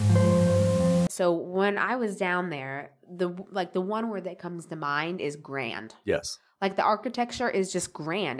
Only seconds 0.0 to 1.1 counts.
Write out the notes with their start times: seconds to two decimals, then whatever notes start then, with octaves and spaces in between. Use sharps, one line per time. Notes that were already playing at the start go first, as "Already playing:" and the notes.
Already playing: G#2
0.10 F3
0.16 C5
0.27 G2
0.45 G2
0.62 F2
0.80 F2